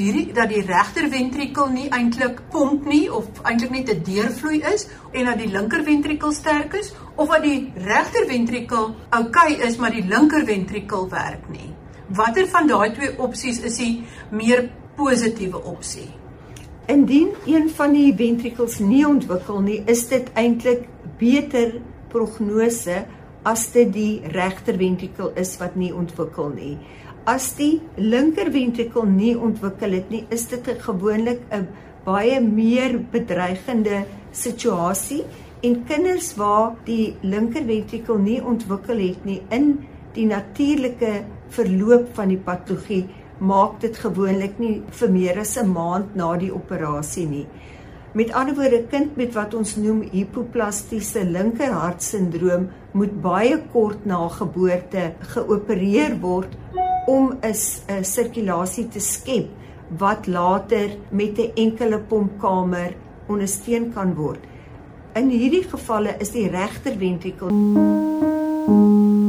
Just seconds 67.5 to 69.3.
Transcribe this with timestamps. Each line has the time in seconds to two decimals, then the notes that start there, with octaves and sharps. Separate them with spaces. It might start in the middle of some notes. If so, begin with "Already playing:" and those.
Already playing: G#3
67.76 D#4
68.21 D#4
68.68 G#3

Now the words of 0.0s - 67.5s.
hierdie dat die regter ventrikel nie eintlik pomp nie of eintlik net 'n deurvloei is en dat die linker ventrikel sterk is of dat die regter ventrikel oukei okay is maar die linker ventrikel werk nie. Watter van daai twee opsies is die meer positiewe opsie? Indien een van die ventrikels nie ontwikkel nie, is dit eintlik beter prognose as dit die regter ventrikel is wat nie ontwikkel nie. As die linker ventrikel nie ontwikkel het nie, is dit gewoonlik 'n baie meer bedreigende situasie en kinders waar die linker ventrikel nie ontwikkel het nie in die natuurlike verloop van die patologie maak dit gewoonlik nie vir meer as 'n maand na die operasie nie. Met ander woorde, kind met wat ons noem hipoplastiese linkerhartsindroom moet baie kort na geboorte geopereer word om 'n sirkulasie te skep wat later met 'n enkele pompkamer ondersteun kan word. In hierdie gevalle is die regter ventrikel